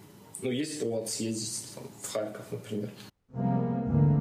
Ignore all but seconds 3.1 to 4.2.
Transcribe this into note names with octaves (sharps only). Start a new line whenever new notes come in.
C3 F3 G3 G#3 A#3 B3
G#1 D2 G#2 D3 E3 A#3